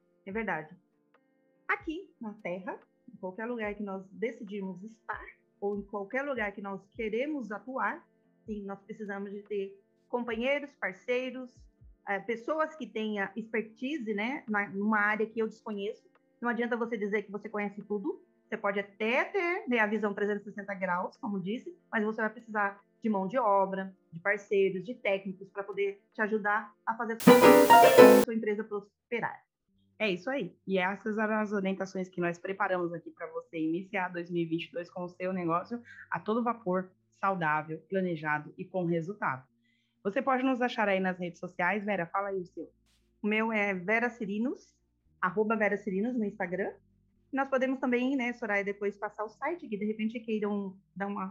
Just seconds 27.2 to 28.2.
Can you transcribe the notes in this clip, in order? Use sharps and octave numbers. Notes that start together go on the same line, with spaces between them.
B3 A#4 B4 G5 B5
C4 D4 G4 G#4 A#4 B4
F5 A#5
A#4 C5 D5 E5
G#3 C4 F#4 A4 B4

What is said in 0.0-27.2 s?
É verdade. Aqui na Terra, em qualquer lugar que nós decidimos estar, ou em qualquer lugar que nós queremos atuar, sim, nós precisamos de ter companheiros, parceiros, é, pessoas que tenham expertise, né, numa área que eu desconheço. Não adianta você dizer que você conhece tudo. Você pode até ter né, a visão 360 graus, como disse, mas você vai precisar de mão de obra, de parceiros, de técnicos para poder te ajudar a fazer a